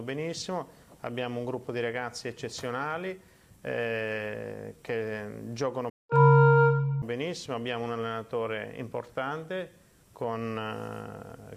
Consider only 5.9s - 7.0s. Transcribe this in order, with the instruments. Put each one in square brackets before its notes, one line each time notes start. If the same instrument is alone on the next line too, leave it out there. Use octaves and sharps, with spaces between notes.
[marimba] C#3 B5 [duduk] A#4